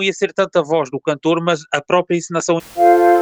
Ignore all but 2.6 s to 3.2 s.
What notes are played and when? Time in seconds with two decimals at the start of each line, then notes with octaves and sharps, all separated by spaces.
2.75 F4 A4 C5 F5
2.95 F5